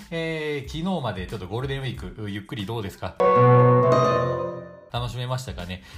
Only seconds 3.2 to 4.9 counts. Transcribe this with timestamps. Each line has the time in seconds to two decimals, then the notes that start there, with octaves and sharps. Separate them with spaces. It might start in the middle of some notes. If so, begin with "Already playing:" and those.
Already playing: F#3 B4 C#5
3.35 B2
3.59 F2
3.83 C3
3.92 D#5
4.04 F2 D5